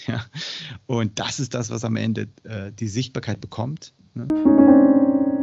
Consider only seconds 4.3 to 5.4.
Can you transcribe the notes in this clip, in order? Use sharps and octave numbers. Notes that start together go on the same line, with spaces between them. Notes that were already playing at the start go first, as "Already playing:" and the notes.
Already playing: D#4
C#4 D#4
C#4
C4 D4